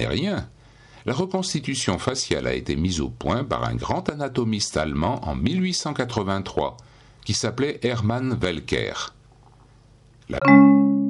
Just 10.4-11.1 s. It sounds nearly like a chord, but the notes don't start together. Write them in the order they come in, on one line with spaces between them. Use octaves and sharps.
C#3 C#4 G#3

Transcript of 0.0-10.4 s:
est rien. La reconstitution faciale a été mise au point par un grand anatomiste allemand en 1883, qui s'appelait Hermann Welker. La